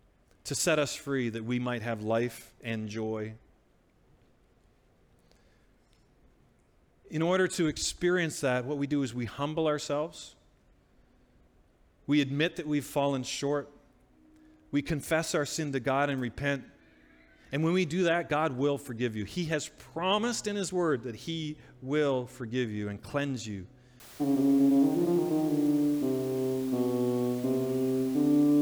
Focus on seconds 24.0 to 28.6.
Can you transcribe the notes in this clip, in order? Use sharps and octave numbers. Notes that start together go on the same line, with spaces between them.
D3
C#3
C3
C#3
C#3
C#3
D#3
F3
F3
D#3
D#3
D3
C3
B2
C3
D3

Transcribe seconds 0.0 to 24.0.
to set us free that we might have life and joy. In order to experience that, what we do is we humble ourselves. We admit that we've fallen short. We confess our sin to God and repent. And when we do that, God will forgive you. He has promised in His Word that He will forgive you and cleanse you